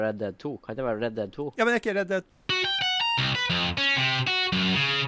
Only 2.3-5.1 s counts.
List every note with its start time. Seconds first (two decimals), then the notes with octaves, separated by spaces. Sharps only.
2.50 F#4
2.65 G5
2.81 F#5
3.01 A#5
3.18 C2
3.35 B4
3.50 F2
3.78 C#4
3.96 C3
4.27 F#4
4.53 F#2
4.75 C#3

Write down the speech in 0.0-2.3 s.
Red Dead 2. Kan det være Red Dead 2? Ja, men det er ikke Red Dead